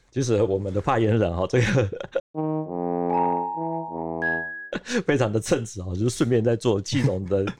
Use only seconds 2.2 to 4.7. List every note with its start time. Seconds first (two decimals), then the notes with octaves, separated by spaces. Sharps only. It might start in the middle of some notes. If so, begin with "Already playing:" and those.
2.36 D#3
2.68 F2
3.10 G#5 A#5
3.57 E3
3.90 E2
4.22 G#6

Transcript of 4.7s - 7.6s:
非常的称职哈，就是顺便在做基隆的